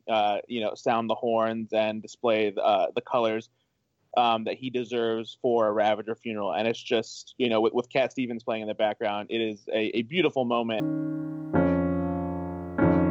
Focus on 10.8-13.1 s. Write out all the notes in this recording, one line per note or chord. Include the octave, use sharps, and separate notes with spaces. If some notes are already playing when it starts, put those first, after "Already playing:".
Already playing: D#3 C#4
F2 F3 C#4
F2 D#3 C#4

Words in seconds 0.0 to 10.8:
uh, you know sound the horns and display the, uh, the colors um, that he deserves for a Ravager funeral. And it's just you know with, with Cat Stevens playing in the background, it is a, a beautiful moment.